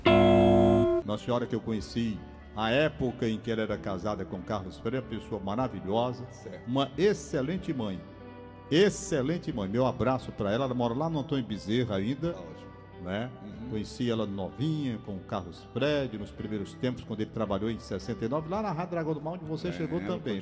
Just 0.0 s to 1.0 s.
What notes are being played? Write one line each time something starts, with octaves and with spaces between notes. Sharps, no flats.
C2 G#2 B3 F4 E5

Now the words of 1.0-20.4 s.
uma senhora que eu conheci a época em que ela era casada com Carlos Prede, uma pessoa maravilhosa, Certo. uma excelente mãe. Excelente mãe. Meu abraço para ela. Ela mora lá no Antônio Bezerra ainda Tá né? Uhum. Conheci ela novinha, com o Carlos Prédio, nos primeiros tempos, quando ele trabalhou em 69, lá na Rádio Dragão do Mar, onde você chegou É, também.